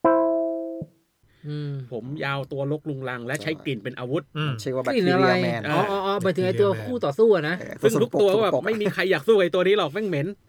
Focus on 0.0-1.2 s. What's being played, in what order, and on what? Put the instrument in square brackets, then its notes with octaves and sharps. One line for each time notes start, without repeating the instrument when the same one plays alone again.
[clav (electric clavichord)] E4 C5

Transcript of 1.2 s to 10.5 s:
อืมผมยาวตัวลกลุงลัง และใช้กลิ่นเป็นอาวุธอืมชื่อว่าแบคกลิ่นทีอะไรเรียแมนอ๋ออ๋ออ๋อไปถึงไอตัวคู่ต่อสู้อะนะเออซึ่งทุกตัวก็แบบสกปรไม่มีใครอยากสู้ไอ้ตัวนี้หรอกแม่งเหม็น